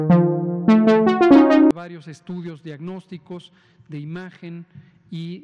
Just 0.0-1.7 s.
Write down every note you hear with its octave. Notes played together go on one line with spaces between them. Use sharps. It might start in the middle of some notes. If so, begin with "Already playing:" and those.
Already playing: D#3
F3
A3
A3
F#4
F4
C#4
D#4
D#4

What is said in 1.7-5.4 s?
varios estudios diagnósticos de imagen y